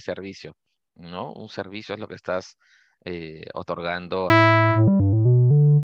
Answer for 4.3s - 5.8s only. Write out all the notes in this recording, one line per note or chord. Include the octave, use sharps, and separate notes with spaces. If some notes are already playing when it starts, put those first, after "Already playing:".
Already playing: A2 E4
A2
G3
G2
A2
B2
D3